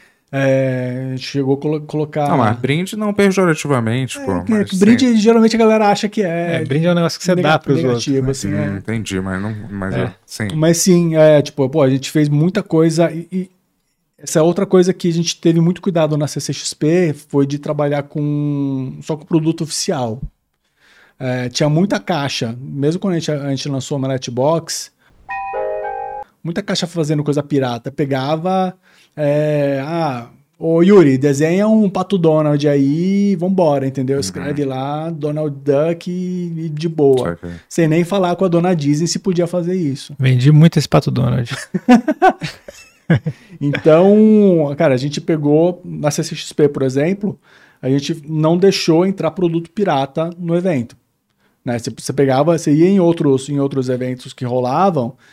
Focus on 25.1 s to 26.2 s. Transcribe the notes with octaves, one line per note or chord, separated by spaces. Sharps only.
G5 B5 A#6 D#7
G#4 A#4 C5 D#5 G#5
G5 G#5 G6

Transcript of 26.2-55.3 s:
muita caixa fazendo coisa pirata. Pegava, é, ah, ô Yuri, desenha um pato Donald aí, vambora, entendeu? Escreve lá Donald Duck e, de boa. Saca. Sem nem falar com a dona Disney se podia fazer isso. Vendi muito esse Pato Donald. Então, cara, a gente pegou na CCXP, por exemplo, a gente não deixou entrar produto pirata no evento. Né? Você, você pegava, você ia em outros, em outros eventos que rolavam,